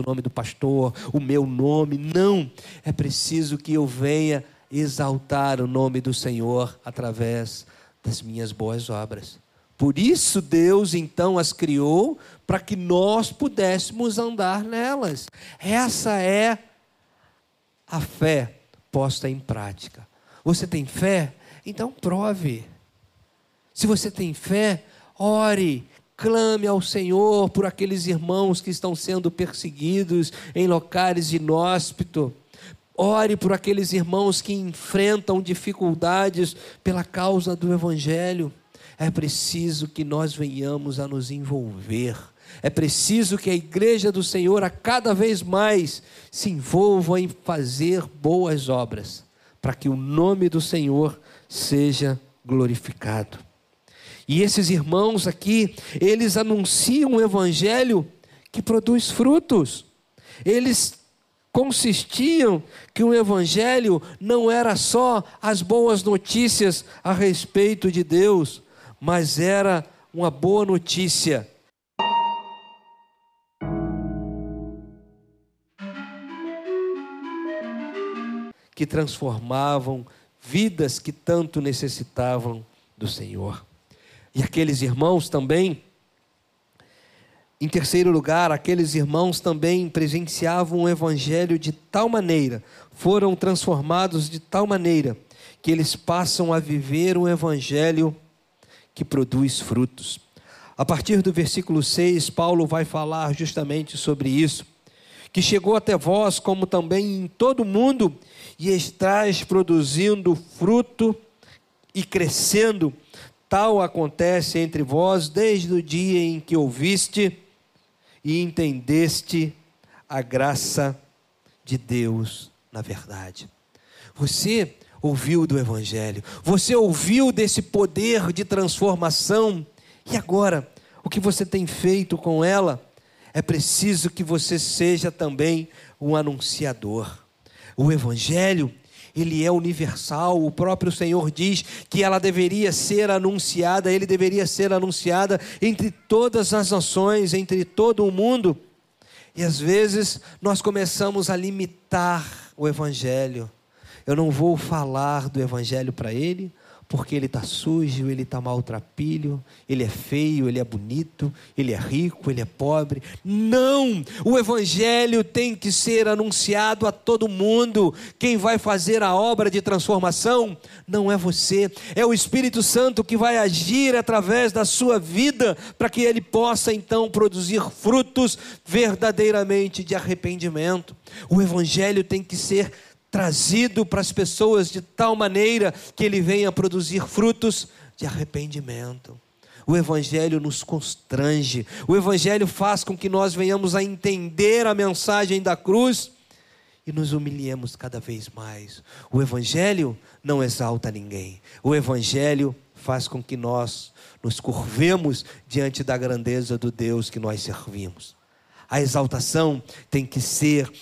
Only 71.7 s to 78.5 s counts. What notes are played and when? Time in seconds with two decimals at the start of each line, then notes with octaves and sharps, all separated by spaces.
71.99 A#5
73.61 A#1 D#3 E3 G#3 E4 F#5
75.79 G3
75.95 C#4
76.28 E4
76.46 E5
76.64 F#4
76.95 C#4
77.23 E4
77.46 D#5
77.62 A#3
77.78 D4
77.94 G4
78.15 A#3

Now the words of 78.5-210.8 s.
que transformavam vidas que tanto necessitavam do Senhor. E aqueles irmãos também, em terceiro lugar, aqueles irmãos também presenciavam o Evangelho de tal maneira, foram transformados de tal maneira, que eles passam a viver um Evangelho que produz frutos. A partir do versículo 6, Paulo vai falar justamente sobre isso que chegou até vós, como também em todo o mundo, e estás produzindo fruto e crescendo. Tal acontece entre vós desde o dia em que ouviste e entendeste a graça de Deus na verdade. Você ouviu do Evangelho, você ouviu desse poder de transformação, e agora, o que você tem feito com ela? É preciso que você seja também um anunciador. O Evangelho, ele é universal, o próprio Senhor diz que ela deveria ser anunciada, ele deveria ser anunciada entre todas as nações, entre todo o mundo. E às vezes nós começamos a limitar o Evangelho. Eu não vou falar do Evangelho para ele, porque ele está sujo, ele está maltrapilho, ele é feio, ele é bonito, ele é rico, ele é pobre. Não! O Evangelho tem que ser anunciado a todo mundo. Quem vai fazer a obra de transformação não é você, é o Espírito Santo que vai agir através da sua vida para que ele possa então produzir frutos verdadeiramente de arrependimento. O Evangelho tem que ser trazido para as pessoas de tal maneira que ele venha produzir frutos de arrependimento. O Evangelho nos constrange, o Evangelho faz com que nós venhamos a entender a mensagem da cruz e nos humilhemos cada vez mais. O Evangelho não exalta ninguém, o Evangelho faz com que nós nos curvemos diante da grandeza do Deus que nós servimos. A exaltação tem que ser